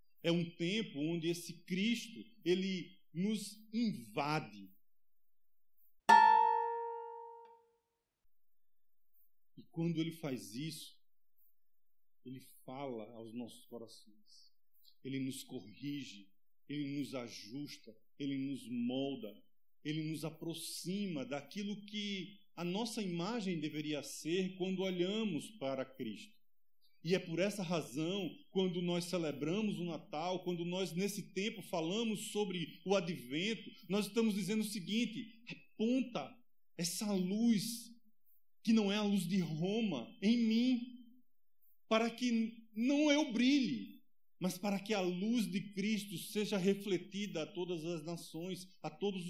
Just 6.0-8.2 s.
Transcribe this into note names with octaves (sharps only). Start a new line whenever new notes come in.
A#4 A5